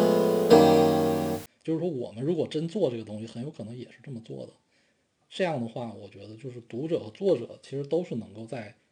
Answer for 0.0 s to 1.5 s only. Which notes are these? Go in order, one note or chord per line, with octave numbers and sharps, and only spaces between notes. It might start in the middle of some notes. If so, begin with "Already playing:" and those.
Already playing: A2 F3 G#3 B3
F#2 D#3 G3 A#3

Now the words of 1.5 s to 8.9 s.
就是说，我们如果真做这个东西，很有可能也是这么做的。这样的话，我觉得就是读者和作者其实都是能够在